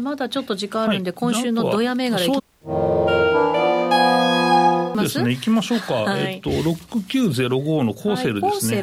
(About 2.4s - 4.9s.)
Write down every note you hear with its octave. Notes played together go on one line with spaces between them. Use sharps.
F2 A2 D#3
A#4
E3 D4 E4
F3 B3 D5
G#5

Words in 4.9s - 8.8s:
そうですね、いきましょうか。はい、えっと、6905のコーセルですね。